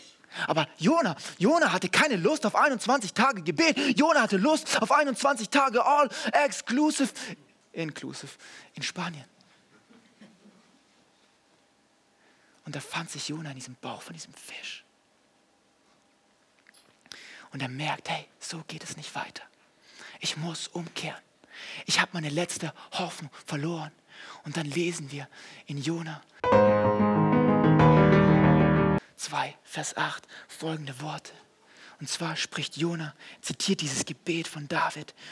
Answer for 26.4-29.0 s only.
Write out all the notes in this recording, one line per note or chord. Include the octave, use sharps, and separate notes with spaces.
B4
G#2 C5
G#3
G#2
G#3
D#3
B3
G#3
D#3
D#2 B4
G3
G3
D#3
D#2
G3
G3